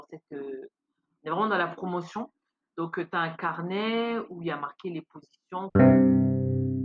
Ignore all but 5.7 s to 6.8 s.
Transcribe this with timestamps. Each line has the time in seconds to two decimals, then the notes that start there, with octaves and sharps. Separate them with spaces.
5.75 G2 C3